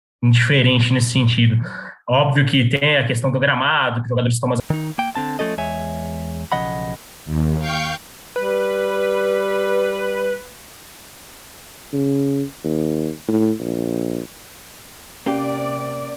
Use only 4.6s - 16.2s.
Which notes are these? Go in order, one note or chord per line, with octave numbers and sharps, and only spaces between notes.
D#3 D#4
A#3 G5
D3 C4 A5
F3 A3 C#4 A4 D#5
E2 G#3 C#5 E5 G#5
B1 C#3 F3 D#5 F#5 B5
D#2
F5 G5 C#6 G6
G3 B4
C#3
D#2
A2
A#1
C3 A#3 C#4 G4 D5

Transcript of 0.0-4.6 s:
indiferente nesse sentido. Óbvio que tem a questão do gramado, que os jogadores estão mais